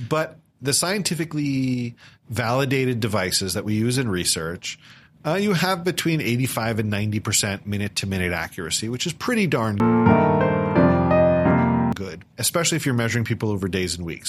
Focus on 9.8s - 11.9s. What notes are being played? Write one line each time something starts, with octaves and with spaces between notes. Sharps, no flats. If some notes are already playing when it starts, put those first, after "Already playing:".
Already playing: A#2 F3 A#3 A4
G2 D#3 A3 A#4
C5
F2 C3 F3 D5
D#5
F2 C3 G3 A#3